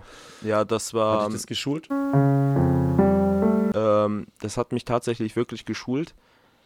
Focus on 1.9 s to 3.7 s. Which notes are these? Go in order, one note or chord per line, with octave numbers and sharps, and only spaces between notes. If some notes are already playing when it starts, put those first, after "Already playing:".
Already playing: C#4
C#3
F2
G3
A3